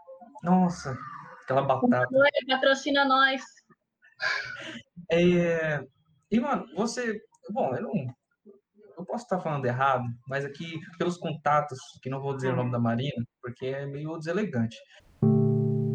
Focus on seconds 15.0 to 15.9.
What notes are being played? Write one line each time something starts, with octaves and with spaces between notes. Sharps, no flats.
A#2 D3 A3 G4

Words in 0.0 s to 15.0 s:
nossa, aquela batata. Patrocina nós. É, e, mano, você. Bom, eu não. Eu posso estar falando errado, mas aqui, pelos contatos, que não vou dizer o nome da Marina, porque é meio deselegante.